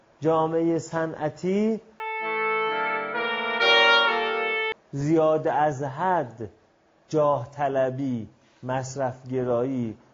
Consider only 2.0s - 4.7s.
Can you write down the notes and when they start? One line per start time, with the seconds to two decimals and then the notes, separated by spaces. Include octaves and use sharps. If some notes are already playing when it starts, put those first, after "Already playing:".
Already playing: A4
2.21 E3 A3 E4
2.67 D3 G3 A#3 E4
3.13 A2 E3 A#3 D4 A#4
3.60 A#2 G3 C#4 A#4
4.05 A#2 G3 A#3 A4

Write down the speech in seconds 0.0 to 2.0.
جامعه صنعتی